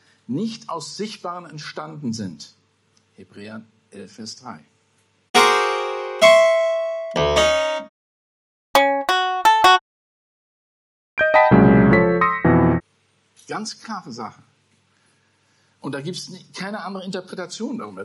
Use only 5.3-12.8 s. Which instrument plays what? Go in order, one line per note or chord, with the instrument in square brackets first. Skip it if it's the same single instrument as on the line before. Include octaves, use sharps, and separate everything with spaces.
[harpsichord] F#4 G#4 A#4 C5 G5 D6
E5 C6 C#6
D2
C#4 D#4
[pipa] C#4
F#4
A4
F#4
[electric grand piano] D#5 G6 D7
D#5 F#5 G5 A5 B5 B6
C2 A#2 C#3 F#3 G#3 C#4
F3 A4 C#5 B6
C6 D#6 E6 A#6 C#7
F2 B2 E3